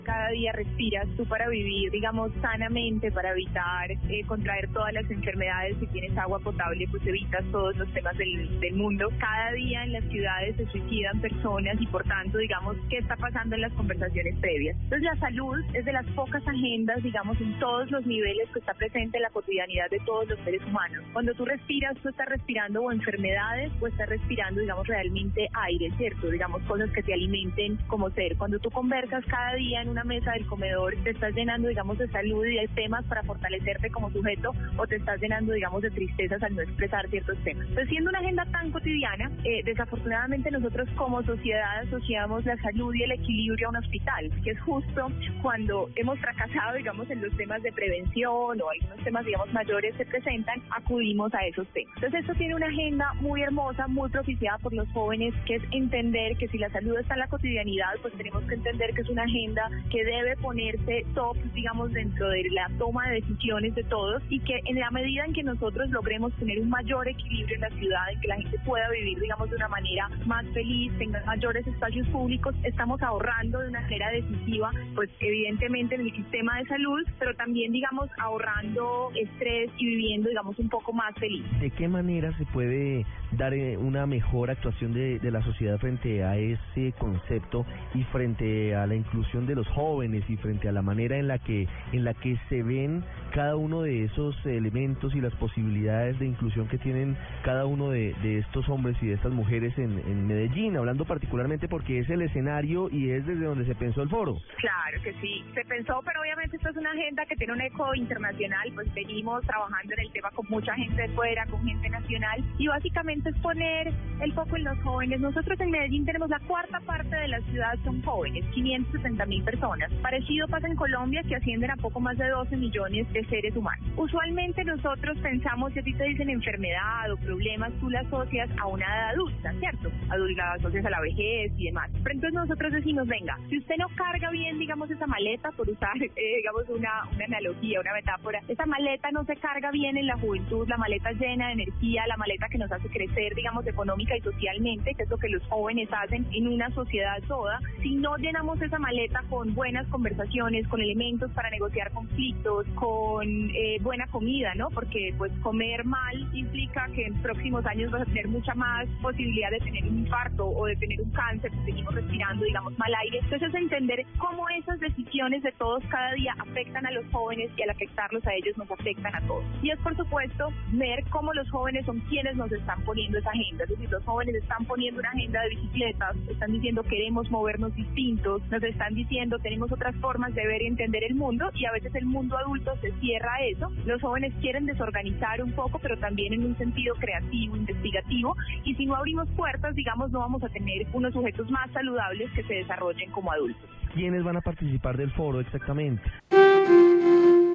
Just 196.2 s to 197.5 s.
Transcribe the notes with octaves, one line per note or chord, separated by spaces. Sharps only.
G4
F4
F4